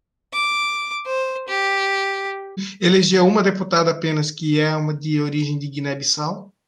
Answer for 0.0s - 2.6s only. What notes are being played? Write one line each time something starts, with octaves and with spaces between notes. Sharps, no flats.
D6
C5
G4